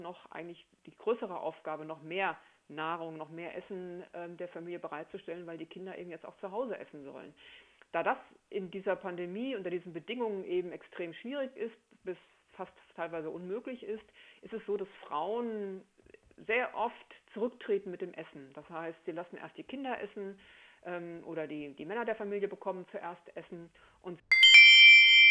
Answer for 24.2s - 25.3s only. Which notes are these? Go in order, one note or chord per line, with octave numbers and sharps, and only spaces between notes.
C7
G7
D7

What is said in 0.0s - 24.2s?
noch eigentlich die größere Aufgabe, noch mehr Nahrung, noch mehr Essen äh, der Familie bereitzustellen, weil die Kinder eben jetzt auch zu Hause essen sollen. Da das in dieser Pandemie unter diesen Bedingungen eben extrem schwierig ist, bis fast teilweise unmöglich ist, ist es so, dass Frauen sehr oft zurücktreten mit dem Essen. Das heißt, sie lassen erst die Kinder essen, ähm, oder die, die Männer der Familie bekommen zuerst Essen und